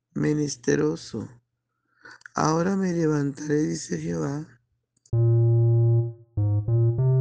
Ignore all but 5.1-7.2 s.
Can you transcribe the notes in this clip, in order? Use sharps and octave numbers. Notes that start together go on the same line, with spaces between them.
A#2
G#2
A#2
C3